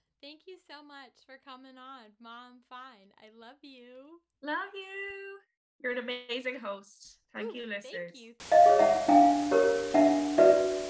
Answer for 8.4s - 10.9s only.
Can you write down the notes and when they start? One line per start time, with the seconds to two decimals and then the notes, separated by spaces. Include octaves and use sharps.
8.52 D#5 F5
8.66 G#4 C#5
8.79 E5 F#5
9.08 D4 F5 G5
9.51 G4 A#4 C#5
9.94 D4 E5 F#5
10.38 F#4 B4 D5 E5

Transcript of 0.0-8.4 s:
Thank you so much for coming on. Ma I'm Fine. I love you. Love you. You're an amazing host. Thank Ooh, you, listeners. Thank you.